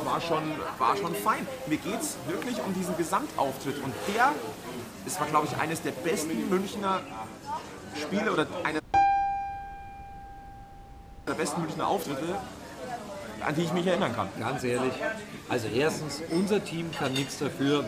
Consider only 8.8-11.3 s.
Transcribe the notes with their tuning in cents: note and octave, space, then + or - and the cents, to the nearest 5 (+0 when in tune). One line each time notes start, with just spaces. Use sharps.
G5 +20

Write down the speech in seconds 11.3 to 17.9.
der besten Münchner Auftritte, an die ich mich erinnern kann. Ganz ehrlich, also erstens, unser Team kann nichts dafür,